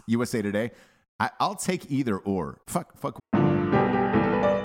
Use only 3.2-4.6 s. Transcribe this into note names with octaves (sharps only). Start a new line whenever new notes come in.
A1 G2 D3 F3
B1 B2 G3 G4
G4
B1 A2 E3 G3 A4
A4
B4
D5